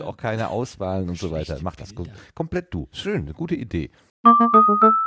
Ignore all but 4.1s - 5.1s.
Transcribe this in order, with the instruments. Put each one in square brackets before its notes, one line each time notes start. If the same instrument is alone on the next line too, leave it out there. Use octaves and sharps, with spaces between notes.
[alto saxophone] A#3 [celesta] D6
[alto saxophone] A#3
[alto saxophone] A3 [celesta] D#6
[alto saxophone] G#3
[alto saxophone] A3 [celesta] E6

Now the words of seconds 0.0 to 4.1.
auch keine Auswahlen und so weiter. Mach das kom komplett du. Schön, eine gute Idee.